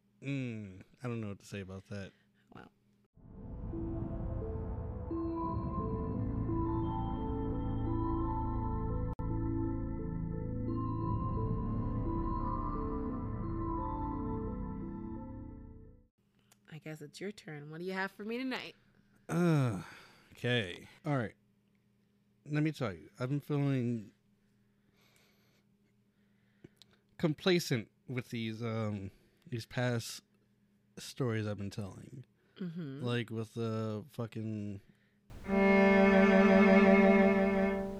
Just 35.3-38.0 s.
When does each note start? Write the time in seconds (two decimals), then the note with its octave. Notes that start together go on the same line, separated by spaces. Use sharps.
35.48 G3 A3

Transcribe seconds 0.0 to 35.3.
mm, I don't know what to say about that. Guess it's your turn. What do you have for me tonight? Uh, okay. All right. Let me tell you, I've been feeling complacent with these um these past stories I've been telling. Mm-hmm. Like with the fucking